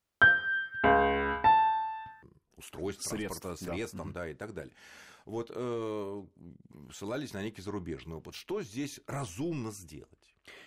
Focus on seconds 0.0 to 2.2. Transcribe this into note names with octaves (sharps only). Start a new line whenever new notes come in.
G6
C#2
A5